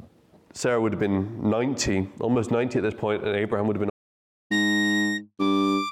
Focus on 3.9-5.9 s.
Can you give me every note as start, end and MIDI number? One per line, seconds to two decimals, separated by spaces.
4.51 5.19 44
4.51 5.17 94
5.40 5.78 43
5.40 5.89 86